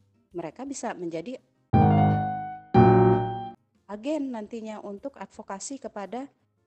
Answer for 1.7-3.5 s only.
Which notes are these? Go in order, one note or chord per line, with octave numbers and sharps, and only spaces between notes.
G#1 G#2 D#3 G5
F#5
F5
F#5
A#1 A#2 F#3 G5